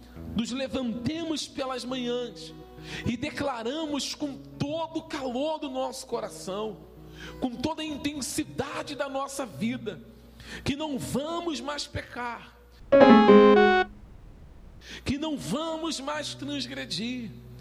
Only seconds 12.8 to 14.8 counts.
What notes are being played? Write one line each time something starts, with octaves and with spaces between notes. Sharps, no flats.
C#4
C4 G#4
A3
G#3 C4
F#4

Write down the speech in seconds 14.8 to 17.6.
que não vamos mais transgredir,